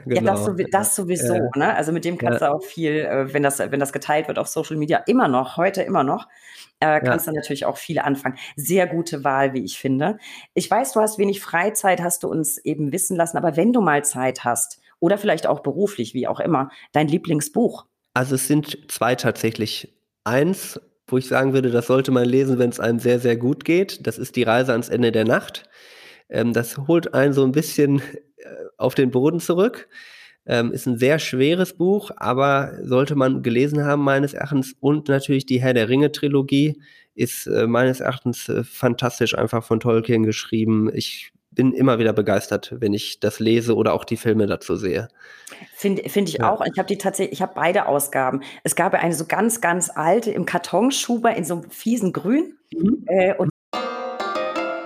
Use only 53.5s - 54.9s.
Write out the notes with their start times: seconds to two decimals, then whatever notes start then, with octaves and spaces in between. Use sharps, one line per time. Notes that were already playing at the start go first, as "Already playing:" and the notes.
53.73 A#3 B3 C5
54.20 F4 G4
54.35 F3 D#5
54.56 E4 F5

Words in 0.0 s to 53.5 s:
Genau. Ja, das, genau. das sowieso. Ne? Also mit dem kannst du auch viel, äh, wenn das, wenn das geteilt wird auf Social Media, immer noch, heute immer noch, äh, kannst du natürlich auch viel anfangen. Sehr gute Wahl, wie ich finde. Ich weiß, du hast wenig Freizeit, hast du uns eben wissen lassen. Aber wenn du mal Zeit hast oder vielleicht auch beruflich, wie auch immer, dein Lieblingsbuch. Also es sind zwei tatsächlich. Eins, wo ich sagen würde, das sollte man lesen, wenn es einem sehr, sehr gut geht. Das ist die Reise ans Ende der Nacht. Ähm, das holt einen so ein bisschen äh, auf den Boden zurück. Ähm, ist ein sehr schweres Buch, aber sollte man gelesen haben, meines Erachtens. Und natürlich die Herr der Ringe-Trilogie ist äh, meines Erachtens äh, fantastisch einfach von Tolkien geschrieben. Ich bin immer wieder begeistert, wenn ich das lese oder auch die Filme dazu sehe. Finde find ich ja. auch. Ich habe die tatsächlich, ich habe beide Ausgaben. Es gab eine so ganz, ganz alte im Kartonschuber in so einem fiesen Grün. Mhm. Äh, und mhm.